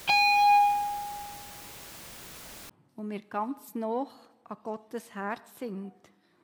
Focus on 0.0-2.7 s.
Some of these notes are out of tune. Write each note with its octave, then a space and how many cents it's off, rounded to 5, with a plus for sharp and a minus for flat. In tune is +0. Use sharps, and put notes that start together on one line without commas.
G#5 -20